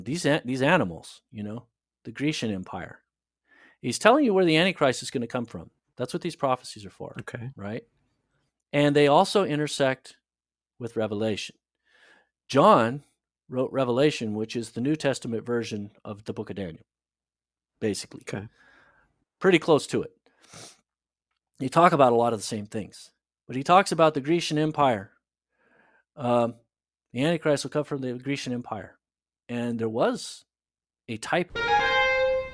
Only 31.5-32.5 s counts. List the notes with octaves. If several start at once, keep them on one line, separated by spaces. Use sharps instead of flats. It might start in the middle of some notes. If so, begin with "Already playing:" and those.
A#4
G#5
C5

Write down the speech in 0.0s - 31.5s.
these these animals, you know, the Grecian Empire. He's telling you where the Antichrist is going to come from. That's what these prophecies are for. Okay. Right. And they also intersect with Revelation. John wrote Revelation, which is the New Testament version of the book of Daniel, basically. Okay. Pretty close to it. He talk about a lot of the same things, but he talks about the Grecian Empire. Um, the Antichrist will come from the Grecian Empire. And there was a type